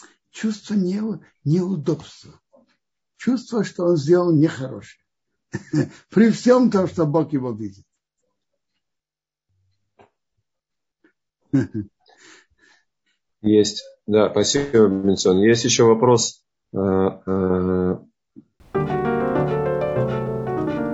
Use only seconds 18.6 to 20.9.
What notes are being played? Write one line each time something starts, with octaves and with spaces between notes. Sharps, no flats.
D#2 D3 G3 G4
F#4
A#3
C4
D2 D3 F#3 A#3 D4
A4
C5
D5
C2 C3 F#3 A3 C5
A4
A4
F#4
F#2 D#3 A3 D#4
D4
A#3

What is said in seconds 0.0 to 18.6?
чувство не, неудобства. Чувство, что он сделал нехорошее. При всем том, что Бог его видит. Есть, да, спасибо, Бенсон. Есть еще вопрос. Э, э,